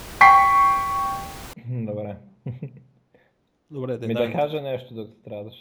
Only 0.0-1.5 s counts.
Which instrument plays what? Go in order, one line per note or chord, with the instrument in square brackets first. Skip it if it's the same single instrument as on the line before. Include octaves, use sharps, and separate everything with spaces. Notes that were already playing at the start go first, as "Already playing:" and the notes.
[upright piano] G5 C#6 B6 C7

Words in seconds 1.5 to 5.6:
Добре. Добре, да, Ми да кажа нещо да страдаш.